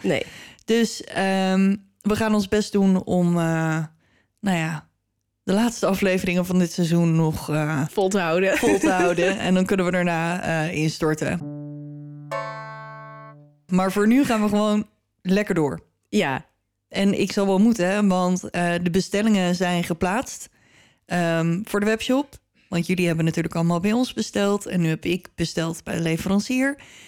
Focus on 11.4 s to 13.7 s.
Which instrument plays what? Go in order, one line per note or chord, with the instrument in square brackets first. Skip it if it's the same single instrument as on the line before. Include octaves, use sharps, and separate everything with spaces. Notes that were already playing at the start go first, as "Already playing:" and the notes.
[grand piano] D3
[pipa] A3 C5 C#5